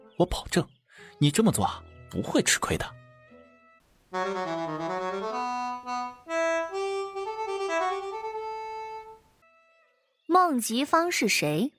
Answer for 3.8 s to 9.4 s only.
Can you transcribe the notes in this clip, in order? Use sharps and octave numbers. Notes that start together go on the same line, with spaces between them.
F#3
G3
F#3
E3
E3
D#3
E3
F#3
F#3
G3
A3
B3
B3
E4
G4
G4
A4
A4
G4
G4
E4
F#4
G4
G4
A4
A4
A4